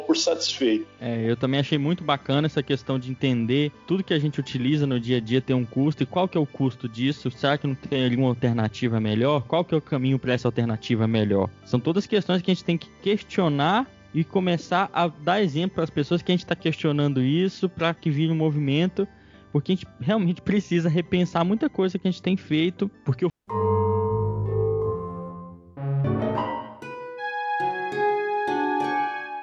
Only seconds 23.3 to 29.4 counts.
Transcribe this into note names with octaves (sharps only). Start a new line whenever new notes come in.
G2 G#3 A4 A#5 C6
G#1
G4 A4
F2 C6
C#3
F1 G#2 A3 C#4 F#4 D5
A#2 A4 D#5
D4 C5 A#5 B5
B4
G#5
F#3
G#4
D4 F#4
D5 G5 C#6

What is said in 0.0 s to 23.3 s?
por satisfeito. É, eu também achei muito bacana essa questão de entender tudo que a gente utiliza no dia a dia tem um custo e qual que é o custo disso? Será que não tem alguma alternativa melhor? Qual que é o caminho para essa alternativa melhor? São todas questões que a gente tem que questionar e começar a dar exemplo para as pessoas que a gente está questionando isso para que vire um movimento porque a gente realmente precisa repensar muita coisa que a gente tem feito, porque o